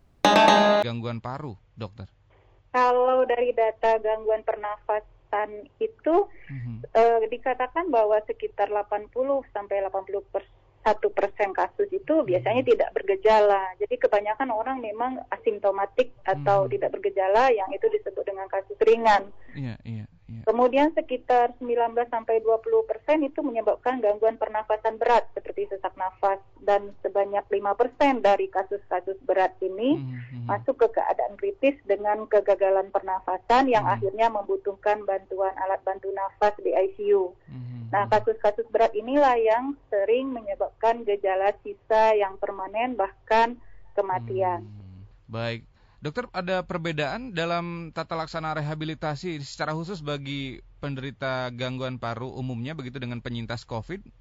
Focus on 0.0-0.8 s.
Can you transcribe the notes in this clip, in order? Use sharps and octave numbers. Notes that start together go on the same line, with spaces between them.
G#3
A3
G#3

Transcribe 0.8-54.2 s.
gangguan paru, dokter? Kalau dari data gangguan pernafasan itu mm-hmm. uh, dikatakan bahwa sekitar 80 sampai 80 persen satu persen kasus itu biasanya hmm. tidak bergejala. Jadi kebanyakan orang memang asimptomatik atau hmm. tidak bergejala yang itu disebut dengan kasus ringan. Yeah, yeah, yeah. Kemudian sekitar 19 sampai 20 persen itu menyebabkan gangguan pernafasan berat seperti sesak nafas dan sebanyak 5 persen dari kasus-kasus berat ini hmm, hmm. masuk ke keadaan kritis dengan kegagalan pernafasan yang hmm. akhirnya membutuhkan bantuan alat bantu nafas di ICU. Hmm. Nah, kasus-kasus berat inilah yang sering menyebabkan gejala sisa yang permanen bahkan kematian. Hmm, baik. Dokter, ada perbedaan dalam tata laksana rehabilitasi secara khusus bagi penderita gangguan paru umumnya begitu dengan penyintas COVID?